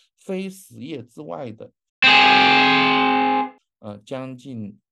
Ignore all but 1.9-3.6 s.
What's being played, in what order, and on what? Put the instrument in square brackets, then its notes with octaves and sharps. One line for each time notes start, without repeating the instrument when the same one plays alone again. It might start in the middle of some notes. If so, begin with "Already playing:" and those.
[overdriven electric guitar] C4 G#4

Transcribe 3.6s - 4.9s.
呃将近。